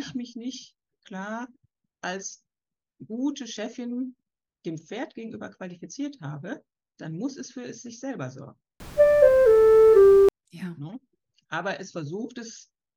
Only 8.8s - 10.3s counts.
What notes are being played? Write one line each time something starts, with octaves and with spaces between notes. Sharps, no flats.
D5
C5
A4
G4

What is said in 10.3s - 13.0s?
Ja. Ne? Aber es versucht es